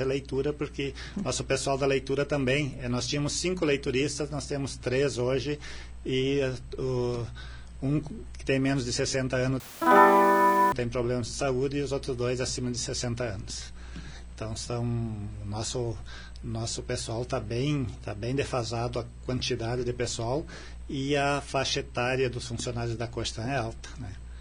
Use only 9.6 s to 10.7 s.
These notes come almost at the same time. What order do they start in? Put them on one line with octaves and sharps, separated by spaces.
E4 B3 G3 A4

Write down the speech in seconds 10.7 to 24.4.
tem problemas de saúde e os outros dois acima de 60 anos. Então são nosso nosso pessoal está bem tá bem defasado a quantidade de pessoal e a faixa etária dos funcionários da Costa é alta, né?